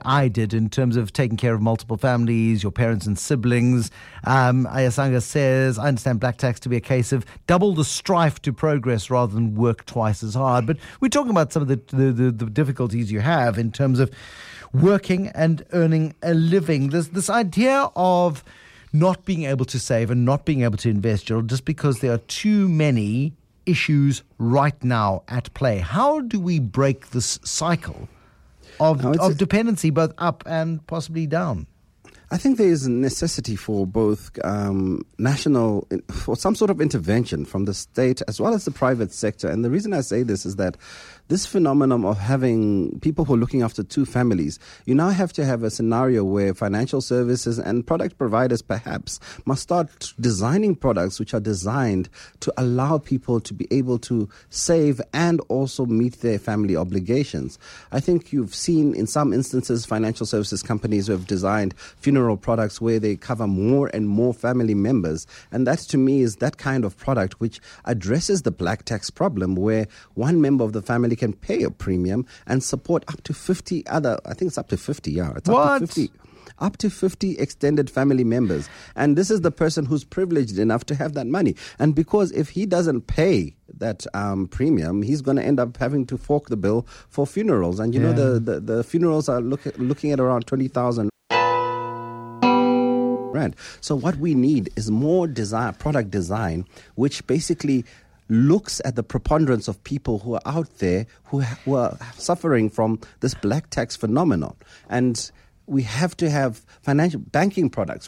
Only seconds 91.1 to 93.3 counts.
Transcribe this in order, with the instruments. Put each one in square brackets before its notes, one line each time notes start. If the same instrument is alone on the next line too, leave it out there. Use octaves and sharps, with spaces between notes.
[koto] A#2 B4 A5
[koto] G3 [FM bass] B3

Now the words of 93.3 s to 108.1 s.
Rand. So what we need is more design, product design, which basically looks at the preponderance of people who are out there who, who are suffering from this black tax phenomenon. And we have to have financial banking products